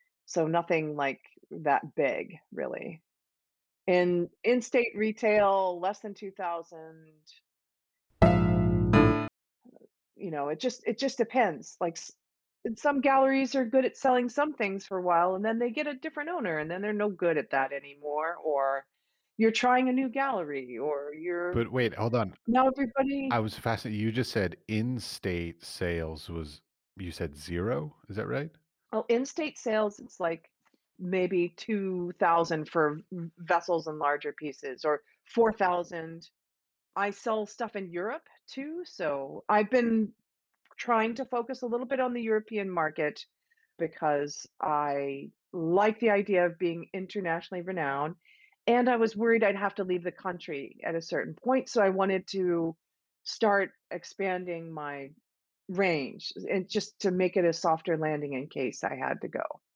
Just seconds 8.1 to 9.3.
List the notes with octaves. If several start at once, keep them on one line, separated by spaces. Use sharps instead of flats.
A#1 G#2 F3 E5 F5
A2 D3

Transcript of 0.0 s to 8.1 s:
So nothing like that big, really. In in-state retail, less than 2,000.